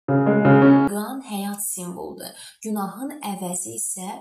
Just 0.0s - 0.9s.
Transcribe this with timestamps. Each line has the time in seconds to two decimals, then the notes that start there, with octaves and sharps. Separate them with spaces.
0.08 C#3
0.26 G#3
0.45 C#3
0.62 C#4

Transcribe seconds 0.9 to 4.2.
qan həyat simvoludur. Günahın əvəzi isə